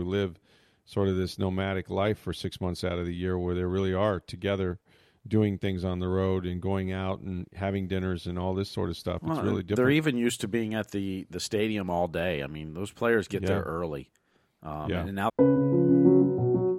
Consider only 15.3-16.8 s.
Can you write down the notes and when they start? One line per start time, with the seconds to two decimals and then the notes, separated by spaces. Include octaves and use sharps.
15.39 C#3 B4
15.56 C#3
15.72 F3
15.89 C#3
16.05 F#3
16.21 F#3
16.38 B2
16.54 F#3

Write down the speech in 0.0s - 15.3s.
live sort of this nomadic life for six months out of the year where they really are together doing things on the road and going out and having dinners and all this sort of stuff. Well, it's really different. They're even used to being at the, the stadium all day. I mean, those players get yeah. there early. Um, yeah. and now